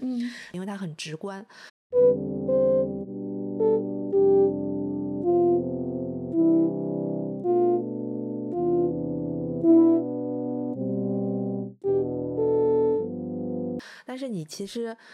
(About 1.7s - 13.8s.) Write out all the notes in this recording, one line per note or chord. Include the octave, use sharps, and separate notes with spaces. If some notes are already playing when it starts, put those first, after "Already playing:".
E2 D3 G3 C4 B4
C5
B2 G3 D4
A4
F2 C3 G3 D4 G4
F2 C3 F3 B3 F4
C3 E3 G3 D4 E4
B2 A3 D4 F4
E2 C3 E3 B3 D4 F4
B2 B3 D4 E4
B2 G3 C4
E2 B2 B3 D4 G4
A4
G2 F3 B3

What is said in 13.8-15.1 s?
但是你其实，